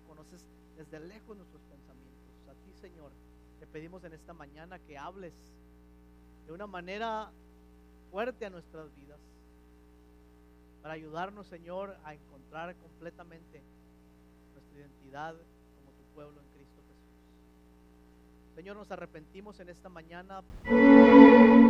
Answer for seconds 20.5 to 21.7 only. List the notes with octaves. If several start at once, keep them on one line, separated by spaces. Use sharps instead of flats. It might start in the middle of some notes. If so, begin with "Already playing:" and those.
A#3 C#4 A4 B4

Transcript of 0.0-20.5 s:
conoces desde lejos nuestros pensamientos. A ti, Señor, te pedimos en esta mañana que hables de una manera fuerte a nuestras vidas, para ayudarnos, Señor, a encontrar completamente nuestra identidad como tu pueblo en Cristo Jesús. Señor, nos arrepentimos en esta mañana